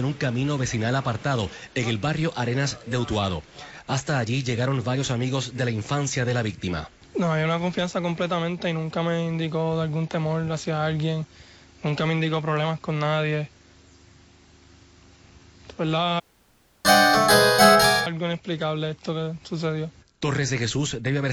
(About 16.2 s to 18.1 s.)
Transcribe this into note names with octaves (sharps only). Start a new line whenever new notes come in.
D4 C5 D#5 F#5 G5
A3
G#4 B4 C5 D#5
G#4 C5 E5 F#5
A#4 G#5 D6